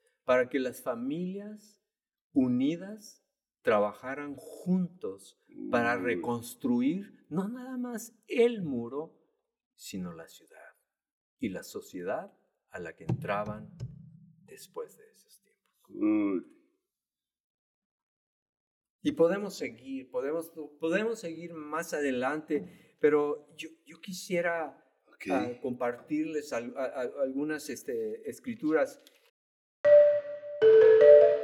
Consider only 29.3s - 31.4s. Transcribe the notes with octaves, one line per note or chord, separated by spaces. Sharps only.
D5
A4
A4
B4
D5
E5